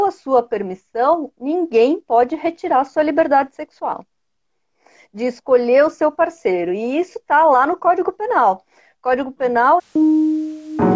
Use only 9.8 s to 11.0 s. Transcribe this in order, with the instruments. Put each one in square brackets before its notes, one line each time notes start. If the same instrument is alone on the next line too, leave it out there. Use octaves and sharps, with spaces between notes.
[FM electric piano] D#4
[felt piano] E2 A#2 F#3